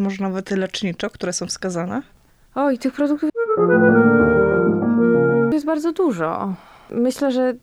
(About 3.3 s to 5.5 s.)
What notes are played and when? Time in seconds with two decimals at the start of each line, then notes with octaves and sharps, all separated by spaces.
3.36 A#4
3.47 A4
3.57 F3 G#4
3.68 B4
3.72 A2
3.80 B4
3.89 A#3 A#4
4.04 D3
4.20 D#2
4.35 G3
4.51 F3
4.67 G#2
4.82 A#3
4.97 F3 A#4
5.14 C#3
5.29 A#3